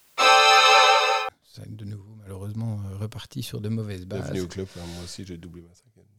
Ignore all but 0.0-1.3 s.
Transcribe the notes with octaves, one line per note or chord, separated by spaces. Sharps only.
A4 C5 D5 G5 D#6 E6